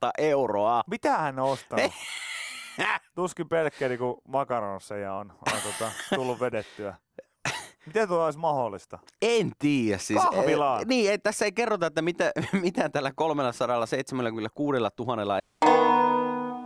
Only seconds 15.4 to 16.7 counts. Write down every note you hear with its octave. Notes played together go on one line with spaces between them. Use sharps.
D#3 B3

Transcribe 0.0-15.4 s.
euroa. Mitä hän on ostanut? Tuskin pelkkä niin makaronseja on, on tota, tullut vedettyä. Miten tuo olisi mahdollista? En tiedä. Siis, Kahvilaan. eh, niin, että tässä ei kerrota, että mitä, mitä tällä 376 000